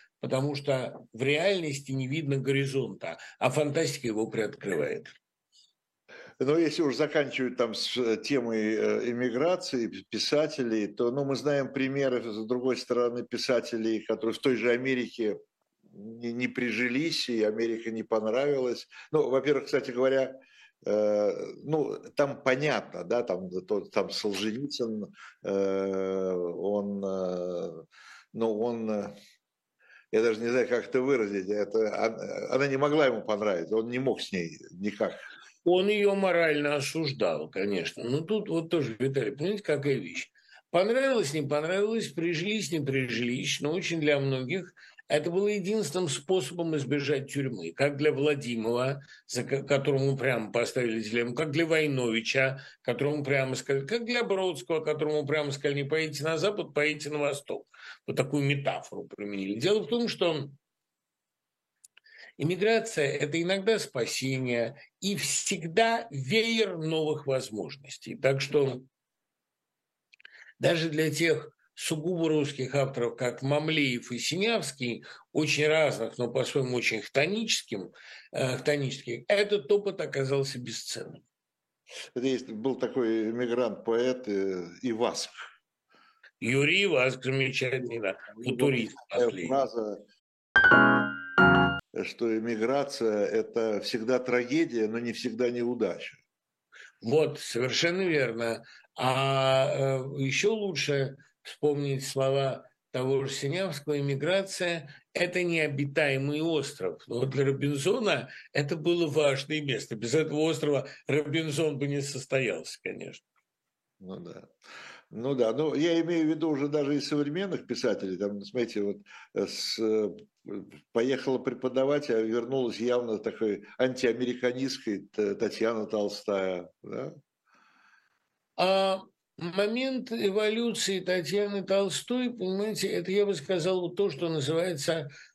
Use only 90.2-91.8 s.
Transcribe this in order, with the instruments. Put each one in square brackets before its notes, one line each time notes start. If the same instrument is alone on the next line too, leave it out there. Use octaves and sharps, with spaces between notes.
[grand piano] G6
F#6
B2 G#3 C#4 E4 F6
E2 C#3 F#3 F6
F6